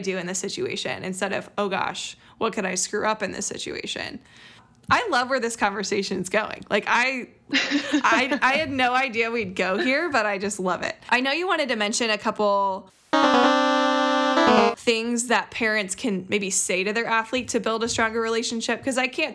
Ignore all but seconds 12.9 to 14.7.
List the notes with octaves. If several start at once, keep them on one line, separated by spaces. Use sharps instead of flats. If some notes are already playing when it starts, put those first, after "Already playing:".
C#4 D#4
C4 D4
B3 C#4
C4 D4
D4 E4
A3 B3
G#3 A#3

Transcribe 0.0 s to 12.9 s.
do in this situation? Instead of, oh gosh, what could I screw up in this situation? I love where this conversation is going. Like I, I, I had no idea we'd go here, but I just love it. I know you wanted to mention a couple